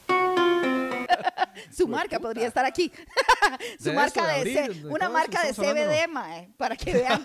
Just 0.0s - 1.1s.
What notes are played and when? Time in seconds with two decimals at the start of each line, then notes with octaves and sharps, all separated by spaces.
0.09 F#4
0.37 F4
0.63 C4
0.91 B3